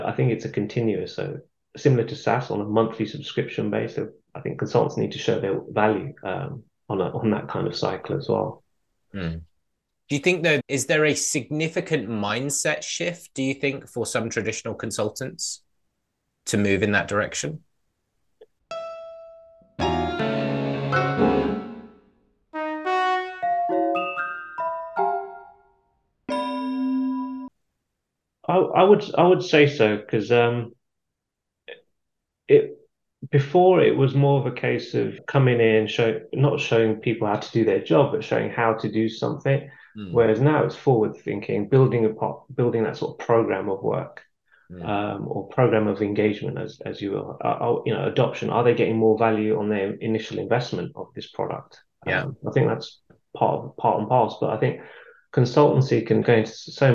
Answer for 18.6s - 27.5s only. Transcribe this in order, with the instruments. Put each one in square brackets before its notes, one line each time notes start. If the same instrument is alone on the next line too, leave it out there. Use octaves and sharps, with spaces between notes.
[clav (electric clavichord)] E5
[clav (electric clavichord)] E2 G#5 A#5 [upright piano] D#4 F#4 [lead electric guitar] F4
[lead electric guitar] C#2 C#4 [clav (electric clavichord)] A3
[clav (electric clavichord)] F#4 C5 [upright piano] E6 F#6
[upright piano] D2 C#3 A#3 [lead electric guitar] G3 C4
[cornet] D#4
F#4
[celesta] F5
E4 F#4 C#5 F5
D#6 E7 F7
D#6 F6 G6
E5 B5
G4 F5 G5 G#5 A#5 F6
[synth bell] C4 D5 B5